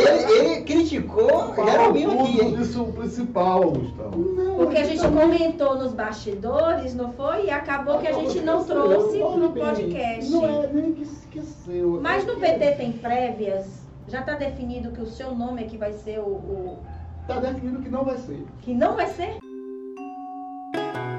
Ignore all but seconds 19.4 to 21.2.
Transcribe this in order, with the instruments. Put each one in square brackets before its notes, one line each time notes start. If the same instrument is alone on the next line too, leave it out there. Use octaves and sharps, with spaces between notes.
[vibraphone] C4 G4
C#4 F#5
[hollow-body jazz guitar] E4 G#4
B2